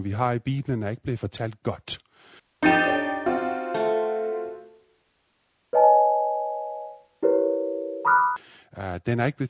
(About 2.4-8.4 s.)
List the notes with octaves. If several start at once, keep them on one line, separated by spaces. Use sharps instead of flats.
F2 D#4 G4 A6 D#7
D4 C#5 G5
C4 F4 F#4
A3
B4 C#5 D#5 G#5 A5
E4 G4 A#4 B4 C#5
A#5 B5 D6 D#6 F6 F#6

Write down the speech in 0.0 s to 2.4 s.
vi har i Bibelen, er ikke blevet fortalt godt.